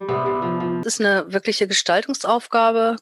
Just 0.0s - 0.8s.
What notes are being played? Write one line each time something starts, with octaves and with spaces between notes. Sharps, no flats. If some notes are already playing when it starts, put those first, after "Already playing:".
Already playing: G3
C3 B3
C3
F3
F3